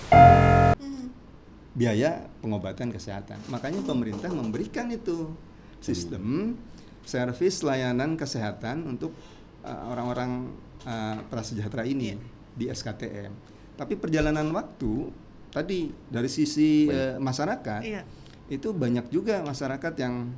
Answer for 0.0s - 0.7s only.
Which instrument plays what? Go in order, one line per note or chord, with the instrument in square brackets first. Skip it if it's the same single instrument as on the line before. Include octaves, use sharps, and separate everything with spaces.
[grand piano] F1 F5